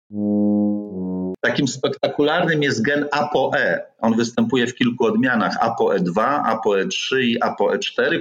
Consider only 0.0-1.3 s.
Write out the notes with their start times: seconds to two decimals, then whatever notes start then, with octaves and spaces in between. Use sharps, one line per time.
0.13 G#2
0.89 F#2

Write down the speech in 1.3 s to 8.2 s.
Takim spektakularnym popularnym jest gen ApoE. On występuje w kilku odmianach ApoE2, ApoE3 i ApoE4.